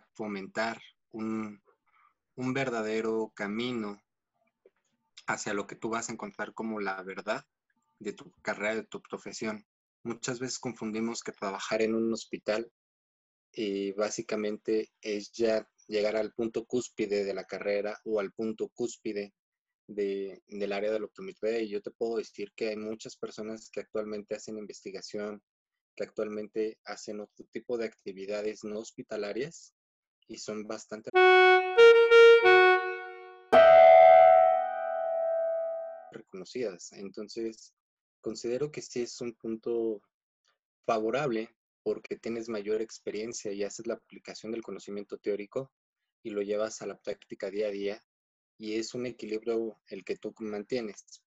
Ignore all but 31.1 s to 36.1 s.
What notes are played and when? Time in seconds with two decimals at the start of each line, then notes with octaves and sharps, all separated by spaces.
31.15 F#4
31.78 A#4
31.93 A#4
32.10 A#4
32.45 F#4
33.53 D#5 E5 F#5 G5